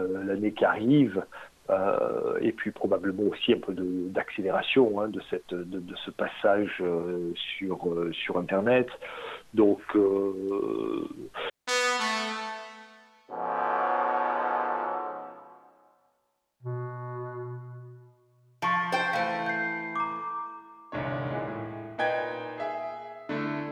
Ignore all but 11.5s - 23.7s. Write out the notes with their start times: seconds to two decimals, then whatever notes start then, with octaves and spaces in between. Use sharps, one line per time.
11.67 B3
11.98 A3
13.31 G#2 B2 F3 C#4 A4
16.63 B2
18.62 F3 A5 C#6
18.92 C5 G5
19.13 E3 A3 F5
19.46 G6 C7
19.96 A#5 D6
20.92 E1 C2 G#2 D3 C#5
21.30 A#2 E3 G#3
21.47 A2
21.98 A#2 D#4 B4 G5 G#6
22.58 G#4 E5 G#5
23.29 D3 A3 E4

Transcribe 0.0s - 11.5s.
l'année qui arrive. Euh, et puis probablement aussi un peu d'accélération hein, de, cette, de, de, ce passage euh, sur, euh, sur Internet. Donc, euh,